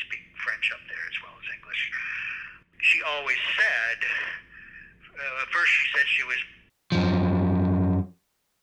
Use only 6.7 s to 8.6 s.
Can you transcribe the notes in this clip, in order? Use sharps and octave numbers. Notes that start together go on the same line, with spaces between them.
F#2 F3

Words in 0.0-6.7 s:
speak French up there as well as English. She always said, uh, first she said she was,